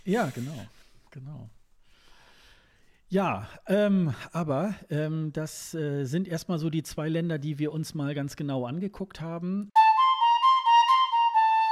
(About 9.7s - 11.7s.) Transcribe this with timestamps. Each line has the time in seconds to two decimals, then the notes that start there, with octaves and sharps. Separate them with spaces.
9.76 A5
9.97 C6
10.21 A#5
10.43 C6
10.66 A#5
10.88 C6
11.12 A#5
11.34 A5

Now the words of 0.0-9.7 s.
Ja, genau, genau. Ja, ähm, aber ähm, das äh, sind erstmal so die zwei Länder, die wir uns mal ganz genau angeguckt haben.